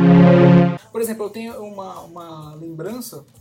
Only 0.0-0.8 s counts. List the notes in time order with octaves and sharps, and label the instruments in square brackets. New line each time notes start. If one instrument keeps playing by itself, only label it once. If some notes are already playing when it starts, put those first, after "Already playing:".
Already playing: [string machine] C#3 F3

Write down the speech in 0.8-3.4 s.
Por exemplo, eu tenho uma, uma lembrança